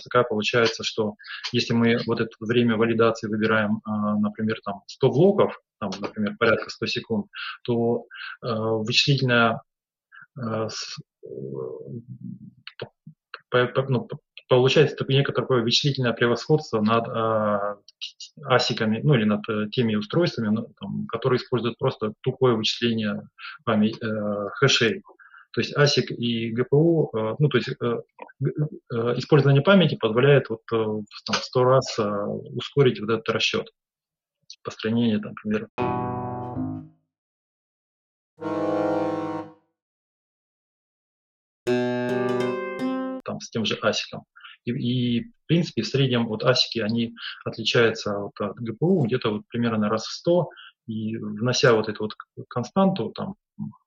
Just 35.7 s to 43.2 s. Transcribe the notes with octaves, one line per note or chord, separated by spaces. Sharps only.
A1 G2 B2 D#7
G#1
G#2 D#3 E3
B2
G3
B4
C5
C4